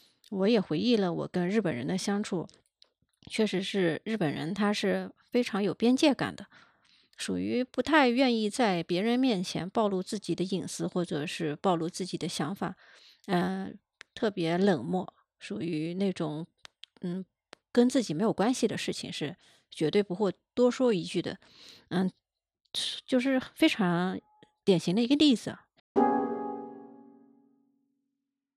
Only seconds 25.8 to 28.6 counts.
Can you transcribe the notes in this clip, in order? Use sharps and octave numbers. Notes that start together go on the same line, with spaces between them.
A#3 B3 C#4 G4 G#4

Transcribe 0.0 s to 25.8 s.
我也回忆了我跟日本人的相处，确实是日本人他是非常有边界感的，属于不太愿意在别人面前暴露自己的隐私或者是暴露自己的想法，嗯，特别冷漠，属于那种嗯跟自己没有关系的事情是绝对不会多说一句的，嗯，就是非常典型的一个例子，